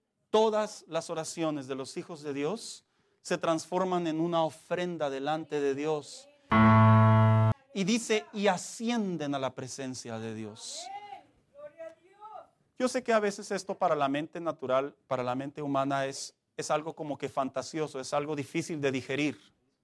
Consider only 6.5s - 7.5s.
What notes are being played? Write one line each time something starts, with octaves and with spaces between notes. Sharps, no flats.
A2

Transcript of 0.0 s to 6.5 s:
todas las oraciones de los hijos de Dios se transforman en una ofrenda delante de Dios.